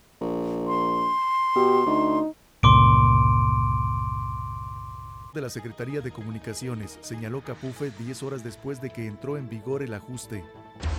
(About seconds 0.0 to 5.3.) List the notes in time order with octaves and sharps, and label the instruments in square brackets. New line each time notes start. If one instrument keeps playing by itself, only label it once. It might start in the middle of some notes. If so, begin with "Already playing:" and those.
[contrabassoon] A#1
[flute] C6
[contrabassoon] B2 [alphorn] G4
[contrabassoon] D2 [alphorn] D#4
[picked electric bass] G1 C#2 A#2 [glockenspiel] C6 D6 D7